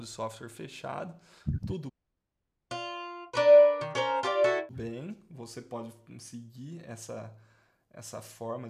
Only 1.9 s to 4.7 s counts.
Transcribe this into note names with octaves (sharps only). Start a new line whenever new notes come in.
F4
D4 A#4 B4
D#3
C#4 A#4 C5 A#5
F4 G4 C5 D5
E4 F#4 A4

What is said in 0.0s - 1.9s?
de software fechado, tudo